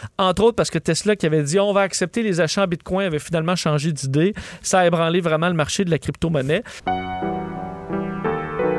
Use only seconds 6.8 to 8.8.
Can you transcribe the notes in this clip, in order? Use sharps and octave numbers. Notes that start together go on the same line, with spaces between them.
F#2 F#5
E3 G3
F#2
E3 G3
D#2 A4
D#3 F#3 B4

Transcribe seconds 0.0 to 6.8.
Entre autres parce que Tesla, qui avait dit on va accepter les achats en Bitcoin, avait finalement changé d'idée. Ça a ébranlé vraiment le marché de la crypto-monnaie.